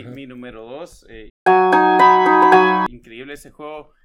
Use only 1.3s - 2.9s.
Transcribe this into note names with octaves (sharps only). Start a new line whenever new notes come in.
F#3 G#5
D#4 G#5
D#4 B5
D#4
B5
F#3 G#5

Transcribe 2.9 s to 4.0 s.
increíble ese juego.